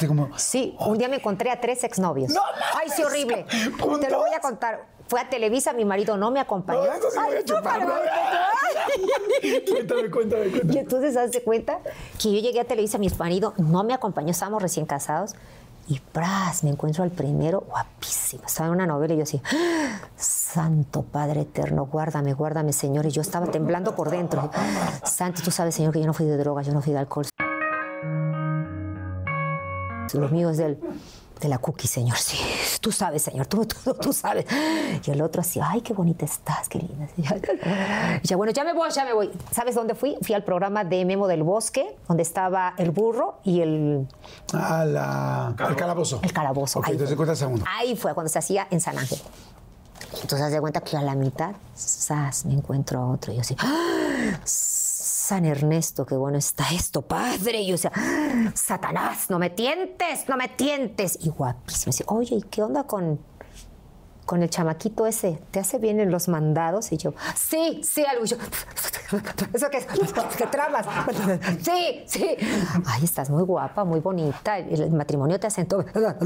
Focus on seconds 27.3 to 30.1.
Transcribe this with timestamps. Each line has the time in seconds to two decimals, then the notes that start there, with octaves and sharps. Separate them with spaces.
27.40 D#4 C#5
27.61 D#5
27.71 F#3 C5
27.81 C#5
28.02 D#3
28.33 D#4
28.64 F#2
28.96 F#2
29.27 D#3 C#5
29.58 F#2
29.90 A#3